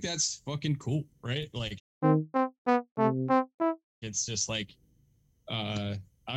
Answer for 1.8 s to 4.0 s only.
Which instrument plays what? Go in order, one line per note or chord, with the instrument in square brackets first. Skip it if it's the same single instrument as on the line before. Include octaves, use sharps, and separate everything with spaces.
[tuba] D#3 [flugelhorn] C4
[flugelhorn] C4
B3
[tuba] C3 [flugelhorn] A3
[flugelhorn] C4
E4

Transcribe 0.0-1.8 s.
that's fucking cool, right? Like